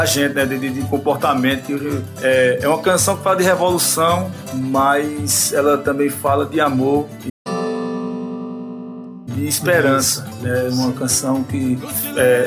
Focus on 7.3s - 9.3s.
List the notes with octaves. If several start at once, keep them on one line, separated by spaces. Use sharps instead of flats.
B1 F3 G3 A4 D5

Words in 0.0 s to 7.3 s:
gente, né? De, de, de comportamento. É, é uma canção que fala de revolução, mas ela também fala de amor e